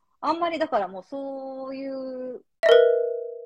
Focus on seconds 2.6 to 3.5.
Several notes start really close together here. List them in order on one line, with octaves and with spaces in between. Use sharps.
E5 D#5 A#4 B4